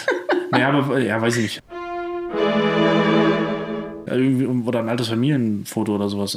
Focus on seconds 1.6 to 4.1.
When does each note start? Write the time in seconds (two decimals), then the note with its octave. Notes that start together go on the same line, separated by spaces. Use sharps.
1.71 F4
2.34 E3 G#3 A3 E4 G#4 D5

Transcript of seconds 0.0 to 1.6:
Naja, aber ja, weiß ich nicht.